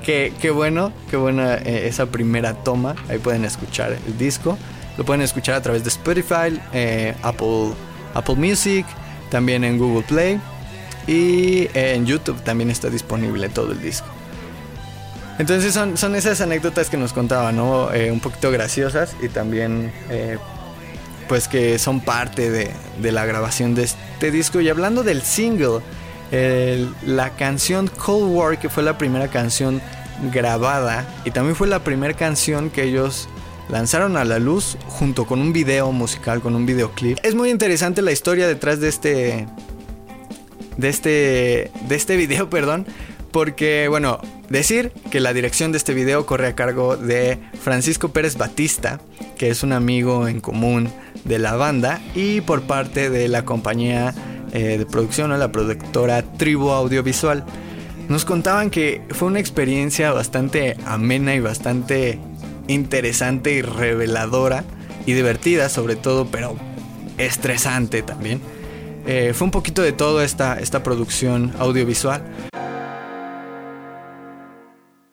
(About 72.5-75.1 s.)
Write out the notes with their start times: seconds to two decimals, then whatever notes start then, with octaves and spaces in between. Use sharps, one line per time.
72.53 F#2 C#3 F3 A#3 F#5 G5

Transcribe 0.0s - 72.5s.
qué, bueno, qué buena eh, esa primera toma. Ahí pueden escuchar el disco. Lo pueden escuchar a través de Spotify, eh, Apple, Apple Music, también en Google Play y en YouTube también está disponible todo el disco. Entonces son, son esas anécdotas que nos contaba, ¿no? Eh, un poquito graciosas y también eh, pues que son parte de, de, la grabación de este disco. Y hablando del single, la canción Cold War, que fue la primera canción grabada y también fue la primera canción que ellos lanzaron a la luz junto con un video musical, con un videoclip. Es muy interesante la historia detrás de este de este de este video, perdón, porque bueno, Decir que la dirección de este video corre a cargo de Francisco Pérez Batista, que es un amigo en común de la banda, y por parte de la compañía eh, de producción o la productora Tribu Audiovisual. Nos contaban que fue una experiencia bastante amena y bastante interesante y reveladora y divertida sobre todo, pero estresante también. Eh, fue un poquito de todo esta, esta producción audiovisual